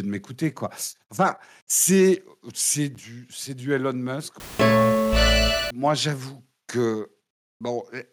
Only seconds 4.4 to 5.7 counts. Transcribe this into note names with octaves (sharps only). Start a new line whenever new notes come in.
A#2 A3 C#5
A1 D5 E5 F#6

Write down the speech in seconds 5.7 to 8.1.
Moi j'avoue que Bon,